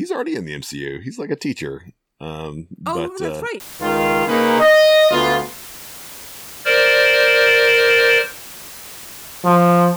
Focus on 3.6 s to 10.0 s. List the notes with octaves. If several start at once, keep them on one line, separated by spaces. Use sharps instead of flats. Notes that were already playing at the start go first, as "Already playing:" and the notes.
C#2 D#3 F4
C#3 A#3 C#4 D#4 B4
D#5
D2 B3 F4
A#4 C5 D5
F3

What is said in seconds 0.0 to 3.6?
He's already in the MCU. He's like a teacher. Um, oh, but, that's uh, right.